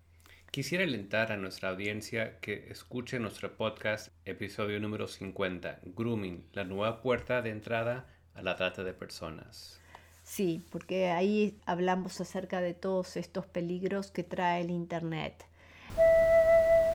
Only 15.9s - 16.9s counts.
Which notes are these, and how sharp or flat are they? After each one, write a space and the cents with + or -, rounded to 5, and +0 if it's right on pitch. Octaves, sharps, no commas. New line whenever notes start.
E5 -5